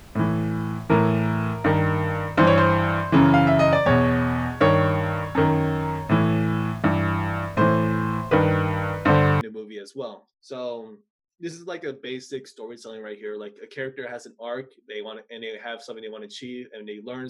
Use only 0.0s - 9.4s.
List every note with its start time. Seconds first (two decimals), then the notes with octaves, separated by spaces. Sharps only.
0.15 A2 E3
0.90 A2 E3 A#4
1.64 G2 D#3
2.38 G2 E3 C5
2.47 C#5
2.58 C5
3.12 F#2 C#3 E3
3.34 F5
3.47 E5
3.59 D#5
3.73 D5
3.86 E2 B2 C#5
4.61 G2 D#3 C#5
5.35 F#2 D#3
6.09 A2 E3
6.84 G2 E3
7.57 A2 E3 C5
8.31 G2 D#3 B4
9.05 G2 D3 C5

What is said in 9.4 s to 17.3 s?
the movie as well. So this is like a basic storytelling right here. Like a character has an arc, they want to, and they have something they want to achieve, and they learn